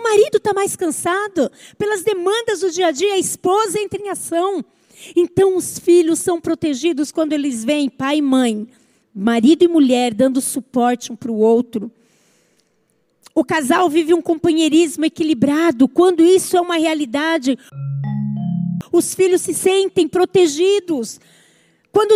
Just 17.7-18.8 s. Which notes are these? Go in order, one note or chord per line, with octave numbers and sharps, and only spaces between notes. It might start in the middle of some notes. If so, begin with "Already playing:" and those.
C#3
G#3
F3